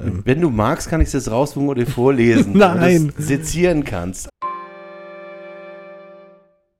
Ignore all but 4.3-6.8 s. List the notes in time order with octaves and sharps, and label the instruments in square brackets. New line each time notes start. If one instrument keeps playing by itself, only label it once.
[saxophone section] F3 G3 D5 [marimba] C6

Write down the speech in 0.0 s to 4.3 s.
Ähm, Wenn du magst, kann ich das raussuchen oder dir vorlesen. Nein. Das sezieren kannst.